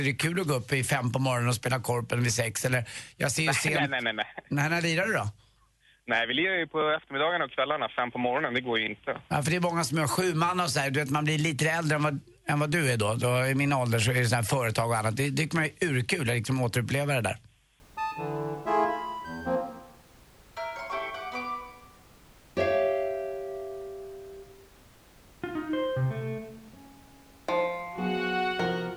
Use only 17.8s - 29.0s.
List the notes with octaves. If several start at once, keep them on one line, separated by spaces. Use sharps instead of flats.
A5 D#6
D3 E3
A3 E4 F4 G#4 E5
B5
E2 G6
F3 A#3 C4
E4 A#4 F6
C#5 C6
E4 G4 A4 C#6
F#5 D6
B3 B4 D6
G4 C#5 E5 F5
F4
D#4
C5
C3
A3
C#4
F3
F#3 B3 F#4 G#4 F#5
C3 F3 A#4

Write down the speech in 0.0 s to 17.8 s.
Det är kul att gå upp i fem på morgonen och spela korpen vid sex eller jag ser ju Nej, sen... nej, nej, nej, nej. Nej, när lirar du då? Nej, vi lirar ju på eftermiddagarna och kvällarna, fem på morgonen. Det går ju inte. Ja, för det är många som gör sju man och så här. Du vet, man blir lite äldre än vad, än vad du är då. då I min ålder så är det sådana här företag och annat. Det det tycker man är urkul att liksom återuppleva det där.